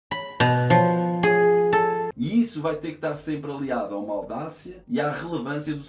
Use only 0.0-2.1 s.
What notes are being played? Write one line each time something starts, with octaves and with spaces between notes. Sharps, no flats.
B5
B2
F3
G#4
A4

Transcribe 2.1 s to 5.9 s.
E isso vai ter que estar sempre aliado a uma audácia e à relevância dos